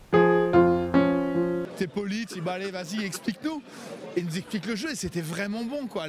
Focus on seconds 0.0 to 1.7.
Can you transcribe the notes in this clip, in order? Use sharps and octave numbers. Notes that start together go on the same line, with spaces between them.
F3 G#4
F2 F4
F3 C#4
F3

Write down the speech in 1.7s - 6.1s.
T'es poli, tu dis bah allez vas-y explique-nous. Et il nous explique le jeu et c'était vraiment bon quoi.